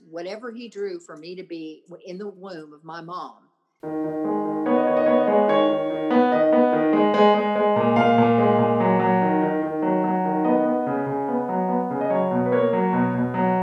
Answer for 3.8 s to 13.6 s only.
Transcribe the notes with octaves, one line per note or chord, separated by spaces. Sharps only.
D#3
D#3
G#3
D#3
B3 C#5
D#5
D#3 C#5
D#5
B3 C#5
D#5
G#3 C#5
D#3 C#5
D#3
D#3
B3
D#3 D#5
B3
D#3
G#3
G#3
G#3
G#3
A#2
A#2 F5
A#2
G#3
A#2
F#3
F#3
D#3
D#3
D#3
F#3
F#3
D#3
B3 D#5
B3
C#3
C#3
B3
F#3
B3
C#3
D#5
F#3 C#5
B2
B4
A#3 C#5
F#3
B2
B2
F#3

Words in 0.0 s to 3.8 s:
Whatever he drew for me to be in the womb of my mom,